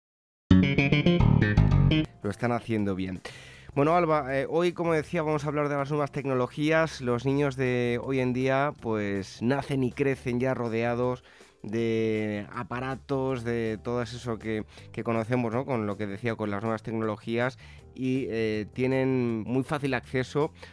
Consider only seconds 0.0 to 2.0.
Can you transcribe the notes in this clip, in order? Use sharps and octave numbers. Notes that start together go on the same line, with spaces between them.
F#2
C#3
C#3
D3
F3
D1
G#2
G#1
F#1
D#3